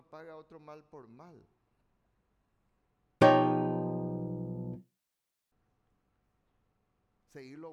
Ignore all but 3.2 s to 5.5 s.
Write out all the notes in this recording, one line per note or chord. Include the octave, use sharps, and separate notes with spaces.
B1 F3 D#4 G4 C#5